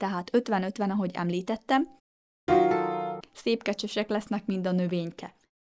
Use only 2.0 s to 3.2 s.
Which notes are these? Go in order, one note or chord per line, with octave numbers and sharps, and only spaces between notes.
D#3 F#3 D#4 F4
A4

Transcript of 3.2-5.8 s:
szép kecsesek lesznek mind a növényke.